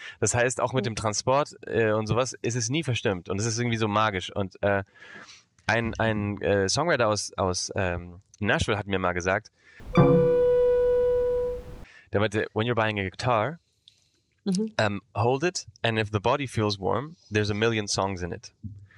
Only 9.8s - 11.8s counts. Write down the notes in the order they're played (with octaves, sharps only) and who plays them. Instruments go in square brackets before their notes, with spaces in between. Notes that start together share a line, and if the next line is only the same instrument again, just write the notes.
[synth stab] C#3 F3 D6 [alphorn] B4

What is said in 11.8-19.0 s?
der meinte, when you're buying a guitar, Mhm. Um, hold it, and if the body feels warm, there's a million songs in it.